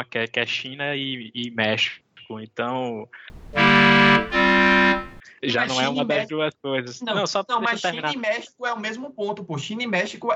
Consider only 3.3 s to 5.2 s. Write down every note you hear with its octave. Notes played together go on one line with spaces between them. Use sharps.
D3 G3 A#3 E4 G4
G3 C4 F4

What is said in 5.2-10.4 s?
já mas não é China é uma das México... duas coisas. Não, não só não mas China e México é o mesmo ponto, pô. China e México